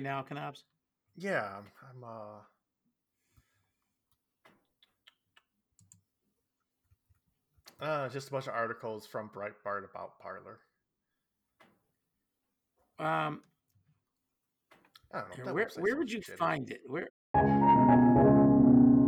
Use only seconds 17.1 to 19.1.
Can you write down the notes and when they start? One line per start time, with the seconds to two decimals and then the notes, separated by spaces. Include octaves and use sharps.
17.34 C#2 G#5
17.61 A#5
17.75 B2
17.88 G#5
18.16 C#2 G#5
18.56 B2